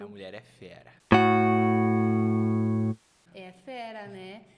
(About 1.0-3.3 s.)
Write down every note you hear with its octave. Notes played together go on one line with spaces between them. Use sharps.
A2 F#4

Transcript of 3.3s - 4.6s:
É fera, né?